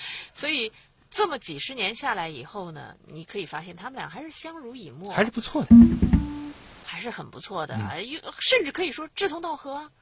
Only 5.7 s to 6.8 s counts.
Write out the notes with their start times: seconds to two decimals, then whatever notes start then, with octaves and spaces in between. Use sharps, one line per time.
5.71 A#3
5.81 E4
5.92 B3
6.02 B3
6.13 D4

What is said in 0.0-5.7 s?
所以这么几十年下来以后呢，你可以发现他们俩还是相濡以沫，还是不错的。